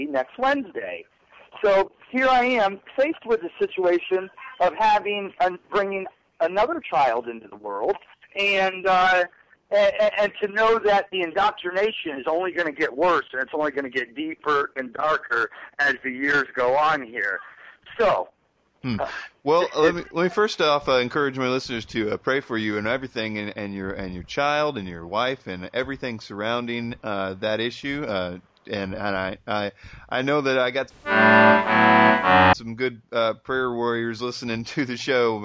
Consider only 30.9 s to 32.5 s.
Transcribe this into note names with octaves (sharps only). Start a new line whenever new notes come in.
A2 G3 D4
A2 F#3 B3 E4
F#2 D3 F#3 C#4